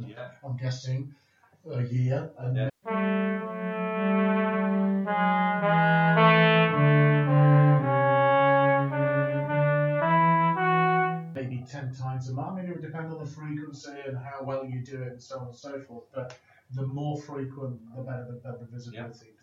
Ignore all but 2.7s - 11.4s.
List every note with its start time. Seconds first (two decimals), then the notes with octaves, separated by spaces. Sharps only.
2.86 G3 A3
3.42 F#3 A3
3.97 G3
4.52 G3
5.06 F#3 G#3
5.62 E3 G#3
6.16 A3
6.72 D3 A3
7.27 D3 C4
7.82 C3 C#4
8.37 C#3
8.92 D4
9.47 D3 D4
10.02 E3 E4
10.56 E3 F#4